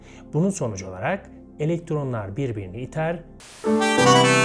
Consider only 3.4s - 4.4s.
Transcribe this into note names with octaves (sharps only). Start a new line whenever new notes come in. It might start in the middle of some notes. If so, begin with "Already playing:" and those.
A3 D4 A4
G4
C3 E3 G3 B3 G4
F#4
E4
A3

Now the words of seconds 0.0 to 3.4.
Bunun sonucu olarak elektronlar birbirini iter